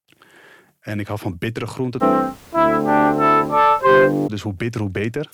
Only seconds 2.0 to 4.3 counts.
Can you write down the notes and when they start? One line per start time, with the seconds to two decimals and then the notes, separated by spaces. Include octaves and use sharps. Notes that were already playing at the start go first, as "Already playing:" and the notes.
Already playing: G2 E3 A3 C4
2.53 D2 D3 A3 C4 E4
2.85 D4 G4
3.18 E4 A4
3.50 A4 D5
3.82 G1 G2 D3 G4 C5